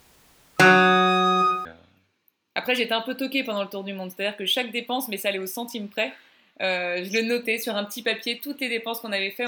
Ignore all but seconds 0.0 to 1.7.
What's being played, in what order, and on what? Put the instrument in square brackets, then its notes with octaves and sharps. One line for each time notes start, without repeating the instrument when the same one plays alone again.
[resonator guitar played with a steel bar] F#3 [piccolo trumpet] D#6